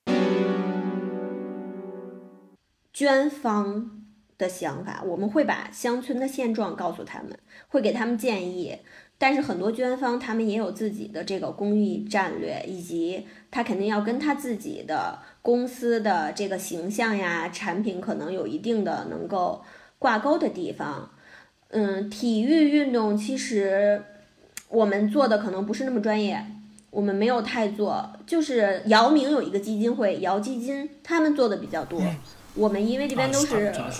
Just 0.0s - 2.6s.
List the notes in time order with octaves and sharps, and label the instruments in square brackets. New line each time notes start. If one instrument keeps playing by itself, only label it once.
[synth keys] F#3 G3 B3 C#4 D4 F#4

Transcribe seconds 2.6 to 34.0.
捐方的想法，我们会把乡村的现状告诉他们，会给他们建议。但是很多捐方他们也有自己的这个公益战略，以及他肯定要跟他自己的公司的这个形象呀、产品可能有一定的能够挂钩的地方。嗯，体育运动其实我们做的可能不是那么专业，我们没有太做。就是姚明有一个基金会，姚基金，他们做的比较多。我们因为这边都是